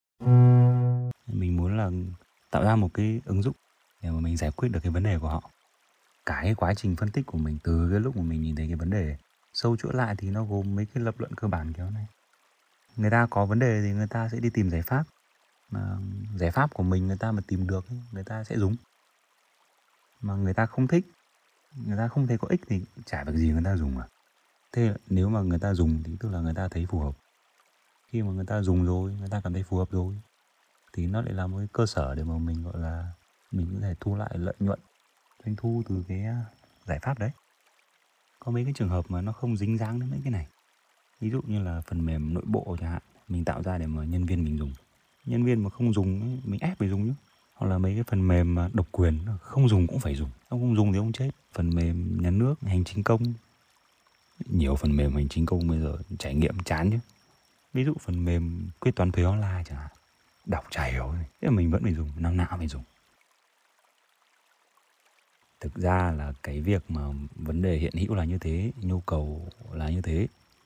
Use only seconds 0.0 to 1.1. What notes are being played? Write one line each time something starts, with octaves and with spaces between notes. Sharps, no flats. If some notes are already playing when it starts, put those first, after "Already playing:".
B2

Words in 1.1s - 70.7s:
mình muốn là tạo ra một cái ứng dụng để mà mình giải quyết được cái vấn đề của họ. Cả cái quá trình phân tích của mình từ cái lúc mà mình nhìn thấy cái vấn đề sâu chuỗi lại thì nó gồm mấy cái lập luận cơ bản kiểu này. Người ta có vấn đề thì người ta sẽ đi tìm giải pháp mà giải pháp của mình người ta mà tìm được người ta sẽ dùng. Mà người ta không thích người ta không thấy có ích thì chả việc gì người ta dùng à thế nếu mà người ta dùng thì tức là người ta thấy phù hợp. Khi mà người ta dùng rồi người ta cảm thấy phù hợp rồi thì nó lại là một cái cơ sở để mà mình gọi là mình có thể thu lại lợi nhuận doanh thu từ cái à, giải pháp đấy. Có mấy cái trường hợp mà nó không dính dáng đến mấy cái này. Ví dụ như là phần mềm nội bộ chẳng hạn mình tạo ra để mà nhân viên mình dùng. Nhân viên mà không dùng ấy, mình ép phải dùng nhé hoặc là mấy cái phần mềm mà độc quyền không dùng cũng phải dùng. Ông không dùng thì ông chết. Phần mềm nhà nước hành chính công nhiều phần mềm hành chính công bây giờ trải nghiệm chán chứ ví dụ phần mềm quyết toán thuế online chẳng hạn. Đọc chả hiểu thế mình vẫn phải dùng năm nào phải dùng. Thực ra là cái việc mà vấn đề hiện hữu là như thế, nhu cầu là như thế.